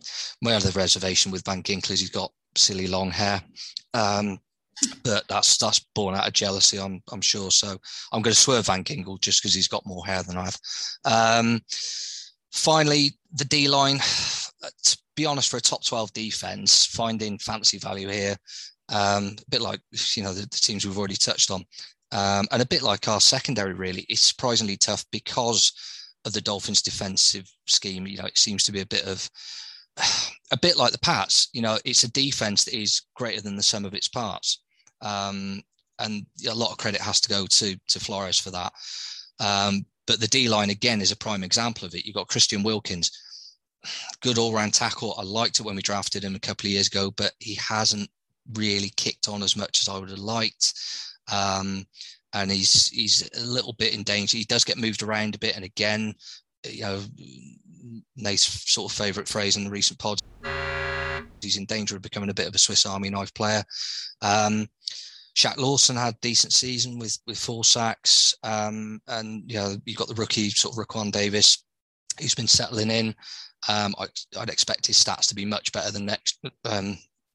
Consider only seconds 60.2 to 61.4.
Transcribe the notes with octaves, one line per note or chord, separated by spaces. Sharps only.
D#2 C#3 G4 C#5 F6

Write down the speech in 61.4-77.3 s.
He's in danger of becoming a bit of a Swiss Army knife player. Um, Shaq Lawson had a decent season with with four sacks, um, and you know you've got the rookie sort of Raekwon Davis, who's been settling in. Um, I, would expect his stats to be much better than next um,